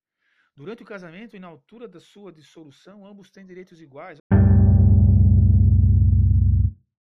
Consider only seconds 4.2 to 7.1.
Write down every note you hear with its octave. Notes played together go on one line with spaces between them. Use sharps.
C2 F#2 A2 G3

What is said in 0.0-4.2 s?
Durante o casamento e na altura da sua dissolução, ambos têm direitos iguais.